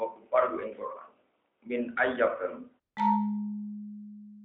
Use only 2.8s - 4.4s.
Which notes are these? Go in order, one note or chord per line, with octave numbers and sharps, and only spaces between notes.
G#3 A5 A#5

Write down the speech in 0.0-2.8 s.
kufar ing Quran. Min ayat